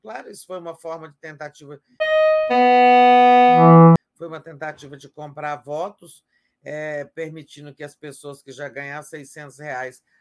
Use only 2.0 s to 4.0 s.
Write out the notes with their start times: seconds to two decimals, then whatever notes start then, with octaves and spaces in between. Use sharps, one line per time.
2.01 D#5
2.51 B3
3.50 E3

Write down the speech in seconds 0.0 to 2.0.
Claro, isso foi uma forma de tentativa,